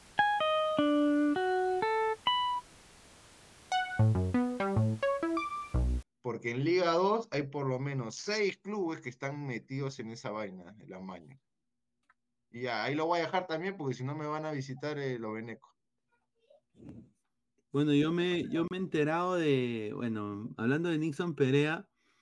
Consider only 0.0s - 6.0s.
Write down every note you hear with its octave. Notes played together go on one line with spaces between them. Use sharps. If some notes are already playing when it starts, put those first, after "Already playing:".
G#5
D#5
D4
F#4
A4
B5
F#5
A2
F#2
B3
G3
A2
C#5
E4
D6
B1